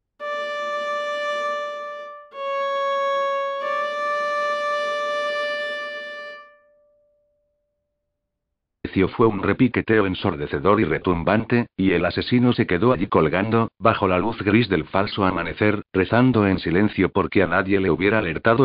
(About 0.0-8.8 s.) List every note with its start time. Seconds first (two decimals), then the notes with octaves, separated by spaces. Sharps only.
0.23 D5
2.35 C#5
3.63 D5